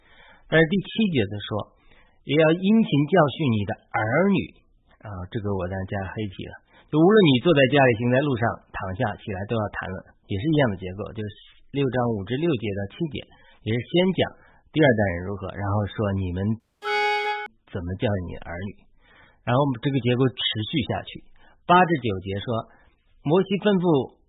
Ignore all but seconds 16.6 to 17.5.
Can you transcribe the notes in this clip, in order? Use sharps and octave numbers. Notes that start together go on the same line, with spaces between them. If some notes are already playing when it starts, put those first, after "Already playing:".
G#4 E6 F#6 C#7